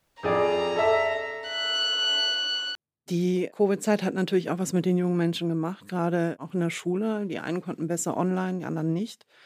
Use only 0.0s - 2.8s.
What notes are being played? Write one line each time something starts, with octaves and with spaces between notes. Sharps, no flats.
F2 G#4 D5 A#5
A4 E5
F#6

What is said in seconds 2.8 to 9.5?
Die Covid-Zeit hat natürlich auch was mit den jungen Menschen gemacht, gerade auch in der Schule. Die einen konnten besser online, die anderen nicht.